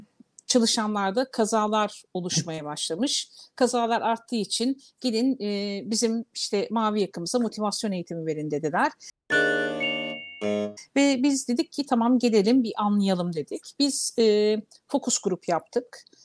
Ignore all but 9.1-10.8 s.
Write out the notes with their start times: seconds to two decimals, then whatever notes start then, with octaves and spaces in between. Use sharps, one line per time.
9.30 D#2 D4 G#4 F#6 A6
9.80 C#7 F7
10.42 G#2